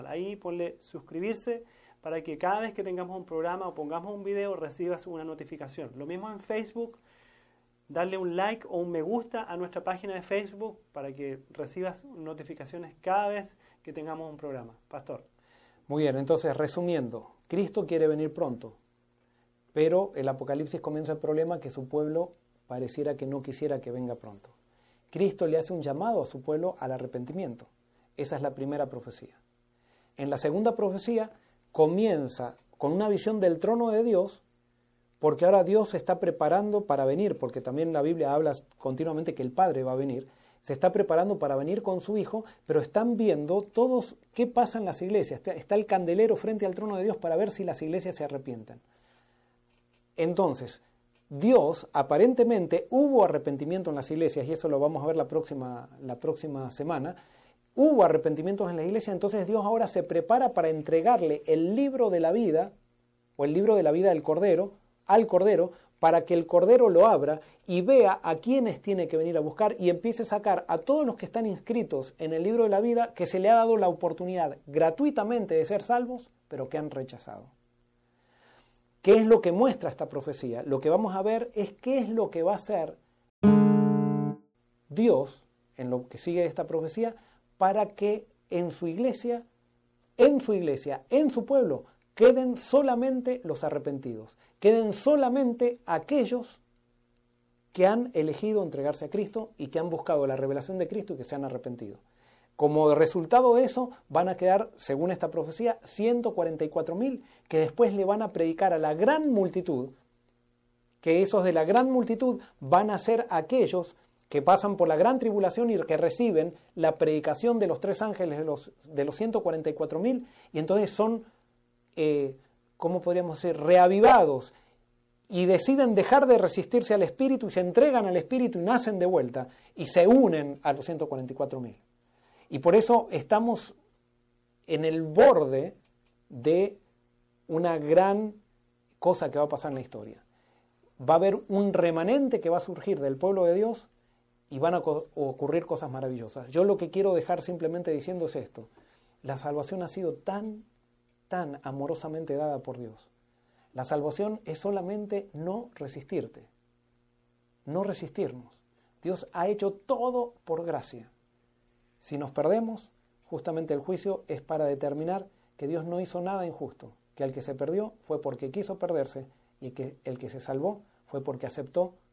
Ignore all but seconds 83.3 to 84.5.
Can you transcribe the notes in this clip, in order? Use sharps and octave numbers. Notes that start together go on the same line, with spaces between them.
D3 G#3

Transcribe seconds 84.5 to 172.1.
Dios en lo que sigue esta profecía para que en su iglesia, en su iglesia, en su pueblo, queden solamente los arrepentidos, queden solamente aquellos que han elegido entregarse a Cristo y que han buscado la revelación de Cristo y que se han arrepentido. Como resultado de eso, van a quedar, según esta profecía, 144.000 que después le van a predicar a la gran multitud, que esos de la gran multitud van a ser aquellos que pasan por la gran tribulación y que reciben la predicación de los tres ángeles de los, de los 144.000 y entonces son eh, ¿cómo podríamos decir?, reavivados y deciden dejar de resistirse al Espíritu y se entregan al Espíritu y nacen de vuelta y se unen a los 144.000. Y por eso estamos en el borde de una gran cosa que va a pasar en la historia. Va a haber un remanente que va a surgir del pueblo de Dios y van a ocurrir cosas maravillosas. Yo lo que quiero dejar simplemente diciendo es esto. La salvación ha sido tan tan amorosamente dada por Dios. La salvación es solamente no resistirte, no resistirnos. Dios ha hecho todo por gracia. Si nos perdemos, justamente el juicio es para determinar que Dios no hizo nada injusto, que el que se perdió fue porque quiso perderse y que el que se salvó fue porque aceptó